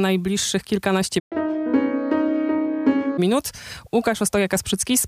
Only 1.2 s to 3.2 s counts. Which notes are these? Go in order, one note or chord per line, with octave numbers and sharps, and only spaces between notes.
E4
D#4
B3
C#4
D#4
D#4
C#4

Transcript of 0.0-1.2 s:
najbliższych kilkanaście